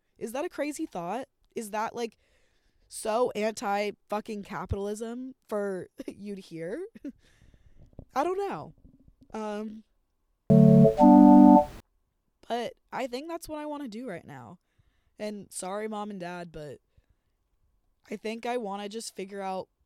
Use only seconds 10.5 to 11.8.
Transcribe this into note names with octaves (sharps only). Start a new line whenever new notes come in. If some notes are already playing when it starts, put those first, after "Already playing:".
Already playing: D3 F#3 A3
G3 B3 D4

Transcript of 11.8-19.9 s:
but I think that's what I want to do right now. And sorry mom and dad, but I think I want to just figure out